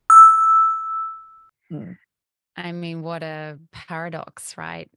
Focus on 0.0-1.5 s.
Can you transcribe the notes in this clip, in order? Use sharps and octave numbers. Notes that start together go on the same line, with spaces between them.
E6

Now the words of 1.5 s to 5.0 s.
Mm. I mean, what a paradox, right?